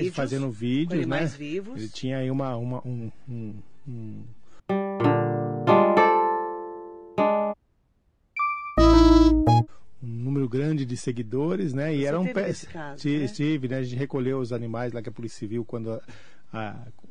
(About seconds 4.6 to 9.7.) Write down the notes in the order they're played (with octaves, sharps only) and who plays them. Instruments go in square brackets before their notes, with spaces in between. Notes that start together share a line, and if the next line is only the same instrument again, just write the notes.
[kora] G3
A#2 D3
G3 G#3 D4 F4
A4 C5 D5
G#3 D4
[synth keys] D6 D7
[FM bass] A1 [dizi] E4 [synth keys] D#5 D#6
[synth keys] D#4
[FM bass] A#2 [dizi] G#5